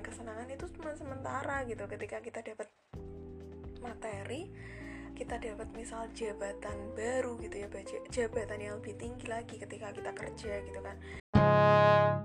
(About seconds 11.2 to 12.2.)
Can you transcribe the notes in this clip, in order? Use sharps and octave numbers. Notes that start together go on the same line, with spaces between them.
G#2 C#3 F3 G#3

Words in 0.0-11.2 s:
Kesenangan itu cuma sementara gitu. Ketika kita dapat materi kita dapat misal jabatan baru gitu ya jabatan yang lebih tinggi lagi ketika kita kerja gitu kan.